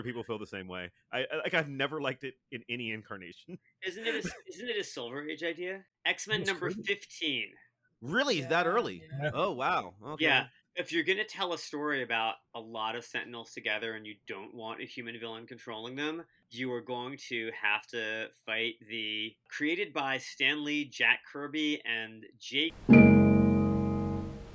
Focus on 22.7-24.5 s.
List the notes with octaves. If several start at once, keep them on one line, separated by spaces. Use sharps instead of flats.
F#1 G#3 A#3 D#5 D7